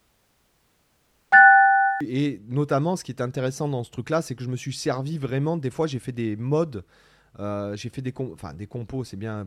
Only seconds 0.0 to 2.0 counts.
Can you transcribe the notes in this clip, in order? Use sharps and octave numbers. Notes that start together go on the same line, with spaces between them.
G5 F#6 A6